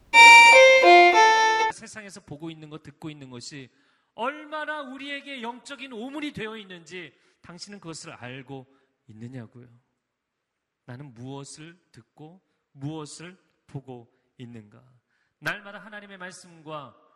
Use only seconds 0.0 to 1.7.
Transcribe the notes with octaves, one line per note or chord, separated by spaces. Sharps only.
A#5 D7
C5
F4
A4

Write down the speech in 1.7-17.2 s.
세상에서 보고 있는 것, 듣고 있는 것이 얼마나 우리에게 영적인 오물이 되어 있는지 당신은 그것을 알고 있느냐고요. 나는 무엇을 듣고 무엇을 보고 있는가? 날마다 하나님의 말씀과